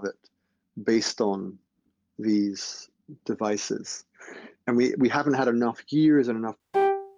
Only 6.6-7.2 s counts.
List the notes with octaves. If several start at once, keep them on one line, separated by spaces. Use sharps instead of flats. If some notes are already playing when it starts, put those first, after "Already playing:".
G4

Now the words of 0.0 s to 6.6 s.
it based on these devices. And we, we haven't had enough years and enough